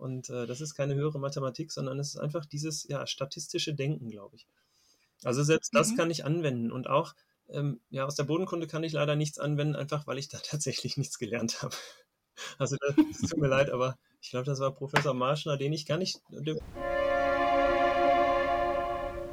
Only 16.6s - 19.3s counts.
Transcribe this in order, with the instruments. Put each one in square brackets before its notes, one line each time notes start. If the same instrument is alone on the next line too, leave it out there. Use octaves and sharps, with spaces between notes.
[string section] C#4 F4 D5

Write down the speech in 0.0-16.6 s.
Und äh, das ist keine höhere Mathematik, sondern es ist einfach dieses ja, statistische Denken, glaube ich. Also selbst das mhm. kann ich anwenden. Und auch ähm, ja, aus der Bodenkunde kann ich leider nichts anwenden, einfach weil ich da tatsächlich nichts gelernt habe. Also das, tut mir leid, aber ich glaube, das war Professor Marschner, den ich gar nicht, den